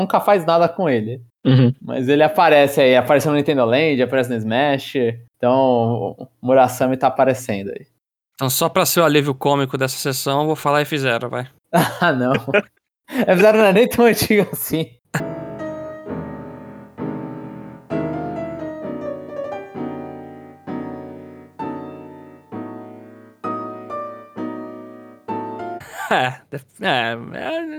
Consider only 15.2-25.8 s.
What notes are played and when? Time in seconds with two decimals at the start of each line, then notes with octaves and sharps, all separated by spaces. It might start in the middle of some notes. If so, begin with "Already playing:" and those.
Already playing: E1 E2 C3 D#3 G#3 E4 E5
15.59 D#4 D#5
16.06 E1 E2 C3 D#3 G#3
16.98 E1 E2 C3 D#3 G#3
17.90 E1 E2 C3 D#3 G#3 E4 E5
18.13 F4 F5
18.36 E4 E5
18.59 D#4 D#5
18.82 F#2 D3 F#3 B3 D#4 D5
19.01 D5
19.06 C#5
19.29 D5
19.36 C#5
19.44 D5
19.51 G4 G5
19.75 F#2 D3 F#3 B3 D#4
20.67 F#2 D3 F#3 B3 D#4
21.59 F#2 D3 F#3 B3 D#4 A4 A5
22.52 A2 F#3 B3 D#4
23.44 A2 F#3 B3 D#4 D#5 D#6
23.90 D5 D6
24.36 A2 F#3 B3 D#4
25.28 A2 F#3 B3 D#4 A4 A5
25.59 F4 F5